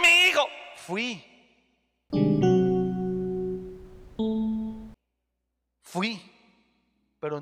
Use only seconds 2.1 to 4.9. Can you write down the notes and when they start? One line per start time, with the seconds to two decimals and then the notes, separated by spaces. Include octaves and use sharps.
2.13 C3 D#3 G3 G#3 D4
2.41 C3 F#3 F#4
4.19 A3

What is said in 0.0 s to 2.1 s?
mi hijo, fui,